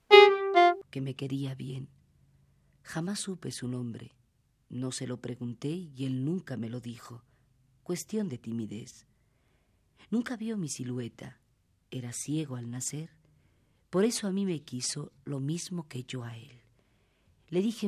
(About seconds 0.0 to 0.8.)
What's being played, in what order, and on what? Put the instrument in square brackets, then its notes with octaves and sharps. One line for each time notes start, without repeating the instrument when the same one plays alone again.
[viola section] G4 [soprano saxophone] G#4
[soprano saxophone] F4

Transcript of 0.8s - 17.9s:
que me quería bien. Jamás supe su nombre. No se lo pregunté y él nunca me lo dijo. Cuestión de timidez. Nunca vio mi silueta. Era ciego al nacer. Por eso a mí me quiso lo mismo que yo a él. Le dije